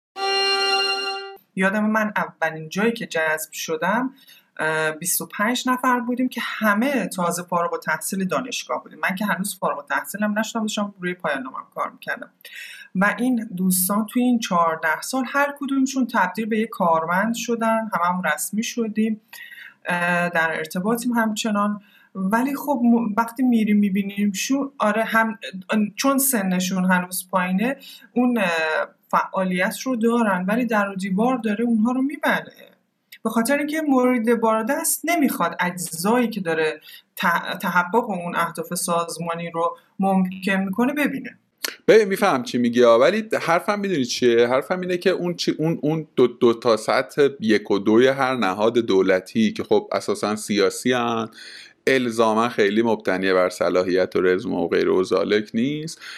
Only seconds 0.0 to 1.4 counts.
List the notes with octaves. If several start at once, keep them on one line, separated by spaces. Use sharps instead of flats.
G4 F6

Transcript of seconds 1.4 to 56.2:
یادم من اولین جایی که جذب شدم 25 نفر بودیم که همه تازه فارغ و تحصیل دانشگاه بودیم. من که هنوز فارغ و تحصیلم نشدم داشتم روی پایان نامم کار می‌کردم. و این دوستان توی این 14 سال هر کدومشون تبدیل به یک کارمند شدن همه هم رسمی شدیم در ارتباطیم همچنان. ولی خب وقتی میریم می‌بینیم شون آره هم چون سنشون هنوز پایینه اون فعالیت رو دارن ولی در و دیوار داره اونها رو می‌بره به خاطر اینکه مورد است نمی‌خواد اجزایی که داره تحقق اون اهداف سازمانی رو ممکن می‌کنه ببینه. ببین میفهم چی میگی ولی حرفم می‌دونی چیه؟ حرفم اینه که اون چی اون اون دو, دو تا سطح یک و دوی هر نهاد دولتی که خب اساسا سیاسی هن. الزاما خیلی مبتنی بر صلاحیت و رزم و غیر و زالک نیست.